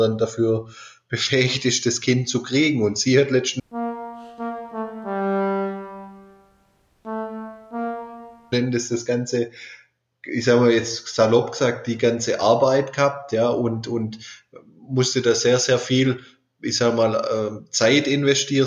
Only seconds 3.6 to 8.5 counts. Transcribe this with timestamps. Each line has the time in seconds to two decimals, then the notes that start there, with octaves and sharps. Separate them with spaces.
3.73 A#3
4.40 A#3
4.73 A3
5.06 G3
7.06 A3
7.72 A#3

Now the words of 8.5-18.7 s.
Endes das ganze, ich sage mal jetzt salopp gesagt, die ganze Arbeit gehabt, ja, und, und musste da sehr, sehr viel, ich sag mal, äh, Zeit investieren,